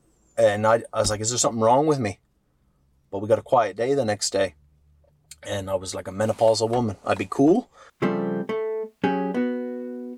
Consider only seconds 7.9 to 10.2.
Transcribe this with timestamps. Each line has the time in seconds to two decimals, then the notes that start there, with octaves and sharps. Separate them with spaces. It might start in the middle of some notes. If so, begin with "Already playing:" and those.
8.02 C#3 F3 G3 A3 C4
8.49 A3
9.04 F#3 C#4 G4 G#4
9.34 B3 F#4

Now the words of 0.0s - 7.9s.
And I, I was like is there something wrong with me? But we got a quiet day the next day and i was like a menopausal woman. I'd be cool